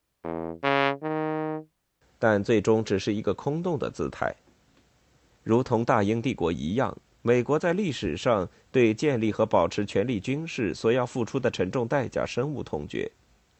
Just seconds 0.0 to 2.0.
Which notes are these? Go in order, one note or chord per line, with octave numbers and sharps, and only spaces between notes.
E2
C#3
D#3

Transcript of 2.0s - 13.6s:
但最终只是一个空洞的姿态。如同大英帝国一样，美国在历史上对建立和保持权力军事所要付出的沉重代价深恶痛绝。